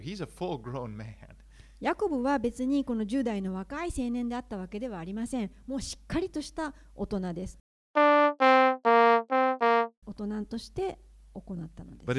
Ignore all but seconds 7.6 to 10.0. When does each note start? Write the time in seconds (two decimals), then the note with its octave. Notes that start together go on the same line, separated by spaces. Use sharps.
7.96 D4
8.41 C4
8.86 A#3
9.31 C4
9.61 A#3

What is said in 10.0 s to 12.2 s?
大人として 行ったのです But。